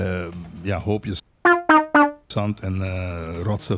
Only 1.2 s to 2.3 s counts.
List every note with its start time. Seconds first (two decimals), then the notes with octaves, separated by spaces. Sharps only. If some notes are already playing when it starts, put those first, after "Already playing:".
1.45 F4
1.69 D#4
1.94 D4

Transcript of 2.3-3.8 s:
zand en rotsen